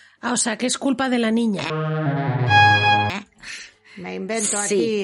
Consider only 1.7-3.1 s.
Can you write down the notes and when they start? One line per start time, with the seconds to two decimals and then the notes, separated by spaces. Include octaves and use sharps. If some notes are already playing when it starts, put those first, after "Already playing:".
Already playing: D#3
2.06 C#3
2.16 C#3
2.27 B2
2.38 B2
2.49 G#2 G#5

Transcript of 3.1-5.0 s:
¿eh? Me invento Sí.